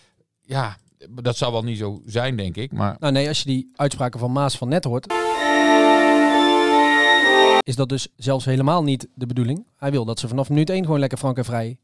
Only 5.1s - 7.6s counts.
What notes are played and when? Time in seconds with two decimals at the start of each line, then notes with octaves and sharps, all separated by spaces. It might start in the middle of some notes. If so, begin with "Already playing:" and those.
Already playing: F4 A4
5.38 A3 D4 F4 A4 A#6
5.84 A#6
6.31 D4 F4 A4 A6
6.77 A#6
7.25 A3 C4 D#4 G4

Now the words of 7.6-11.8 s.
is dat dus zelfs helemaal niet de bedoeling. Hij wil dat ze vanaf minuut 1 gewoon lekker frank en vrij...